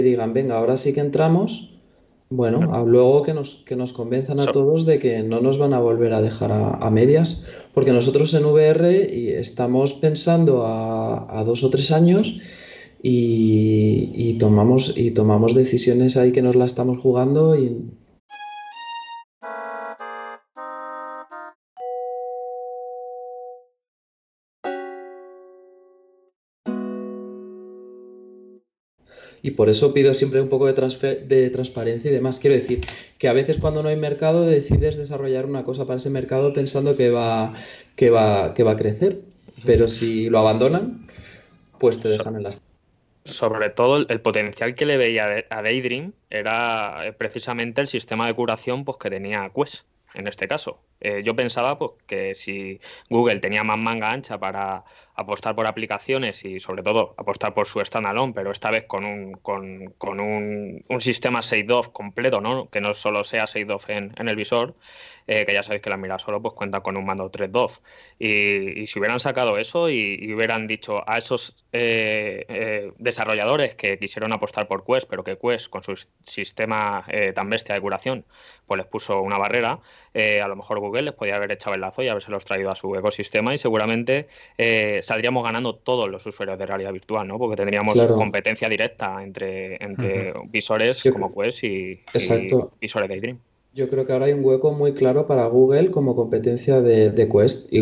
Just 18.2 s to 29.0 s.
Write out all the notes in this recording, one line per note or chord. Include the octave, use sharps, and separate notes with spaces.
G#5
A#5
A3 A#3 C#4 B4
A#3 G#4 C5 D5
C4 D#4
D#4 F4
B4 F#5
C#4 F#4 G4
G#3 B3 F#4 B4 E5 F#5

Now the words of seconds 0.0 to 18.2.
y digan, venga, ahora sí que entramos, bueno, luego que nos, que nos convenzan a todos de que no nos van a volver a dejar a, medias, porque nosotros en VR y estamos pensando a, dos o tres años y, tomamos, y tomamos decisiones ahí que nos la estamos jugando y